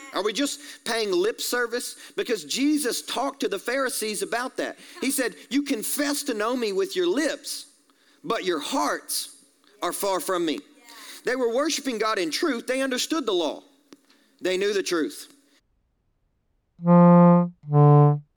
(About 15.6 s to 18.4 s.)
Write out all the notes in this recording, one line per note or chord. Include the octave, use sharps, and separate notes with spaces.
F3
D3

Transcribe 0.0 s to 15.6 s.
Are we just paying lip service? Because Jesus talked to the Pharisees about that. He said, You confess to know me with your lips, but your hearts are far from me. They were worshiping God in truth, they understood the law. They knew the truth.